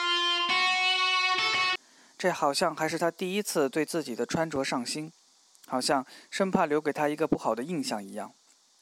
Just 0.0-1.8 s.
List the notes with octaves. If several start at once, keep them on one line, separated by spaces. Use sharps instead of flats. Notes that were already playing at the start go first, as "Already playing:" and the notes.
Already playing: F4
F#4
A4
F#4